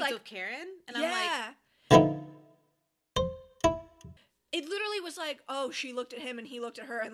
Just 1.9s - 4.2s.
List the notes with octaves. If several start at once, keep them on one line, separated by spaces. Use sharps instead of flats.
D3 E3 F3 B3 D#4 E4
C5
E4